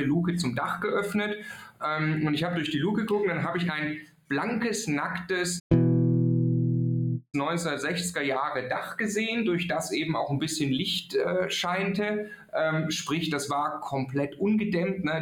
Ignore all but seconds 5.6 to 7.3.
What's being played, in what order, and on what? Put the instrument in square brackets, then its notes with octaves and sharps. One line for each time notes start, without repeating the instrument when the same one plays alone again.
[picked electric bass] B2 E3